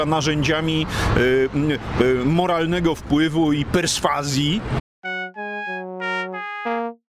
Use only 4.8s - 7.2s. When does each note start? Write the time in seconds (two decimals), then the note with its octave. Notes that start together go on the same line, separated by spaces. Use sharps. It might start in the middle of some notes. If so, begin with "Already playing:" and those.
5.04 F#3 F#5
5.36 G#3 G#5
5.68 F#3
6.01 A#4
6.33 G#4
6.65 A#3